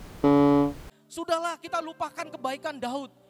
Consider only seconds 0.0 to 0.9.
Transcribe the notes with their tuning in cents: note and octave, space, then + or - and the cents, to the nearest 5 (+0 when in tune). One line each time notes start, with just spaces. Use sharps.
D3 -45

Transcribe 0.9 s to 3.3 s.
Sudahlah kita lupakan kebaikan Daud.